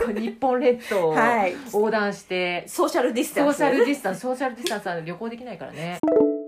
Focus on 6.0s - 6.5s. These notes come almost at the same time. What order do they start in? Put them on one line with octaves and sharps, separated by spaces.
D#4 E5 B4 A4 D4